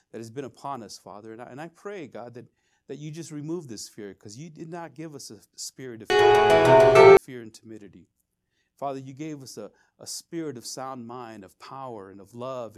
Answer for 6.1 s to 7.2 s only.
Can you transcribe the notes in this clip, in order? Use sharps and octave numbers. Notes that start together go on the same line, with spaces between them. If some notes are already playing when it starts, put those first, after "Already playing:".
Already playing: F#4 G#4
A2
A2
E3
C3
C3
F3 G4 A4